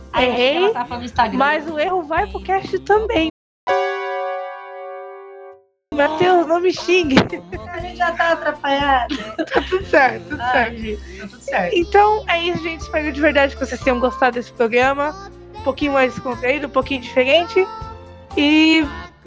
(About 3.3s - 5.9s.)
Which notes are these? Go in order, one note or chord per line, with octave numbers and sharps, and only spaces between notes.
G4 C#5 F#5 B5